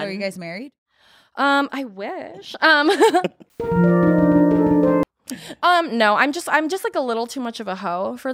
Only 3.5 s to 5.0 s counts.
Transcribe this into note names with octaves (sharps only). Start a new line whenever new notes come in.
A#4
F3
D5
D#4
D4
D4
A4
D4
C5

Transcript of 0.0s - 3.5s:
So are you guys married? Um, I wish. Um.